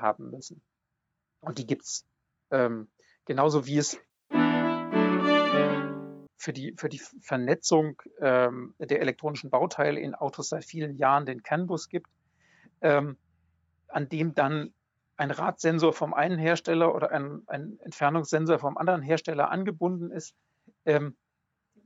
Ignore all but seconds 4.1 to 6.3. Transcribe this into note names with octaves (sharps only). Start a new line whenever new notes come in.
E3 B3 D4 E4
E4
F#3 A3 D4 E4
D4 D5
D3 G3 C#4